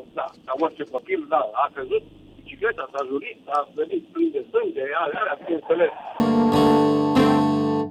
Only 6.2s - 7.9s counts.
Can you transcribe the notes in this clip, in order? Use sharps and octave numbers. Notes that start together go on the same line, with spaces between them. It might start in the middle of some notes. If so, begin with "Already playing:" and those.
Already playing: G2 D3 A3 A#3
G2 D3 A3
G2 D3 A3 C4